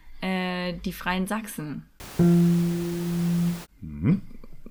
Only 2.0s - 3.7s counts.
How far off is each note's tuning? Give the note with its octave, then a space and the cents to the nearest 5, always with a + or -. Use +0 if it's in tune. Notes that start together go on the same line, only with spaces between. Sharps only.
F3 -25